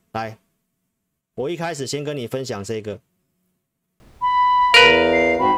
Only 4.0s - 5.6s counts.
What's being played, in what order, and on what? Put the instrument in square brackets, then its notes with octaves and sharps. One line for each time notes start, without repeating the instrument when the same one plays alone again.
[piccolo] B5
[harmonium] E2 F5 [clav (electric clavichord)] A#4 B4
[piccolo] C7
[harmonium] G#2 C4 F#4 [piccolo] B5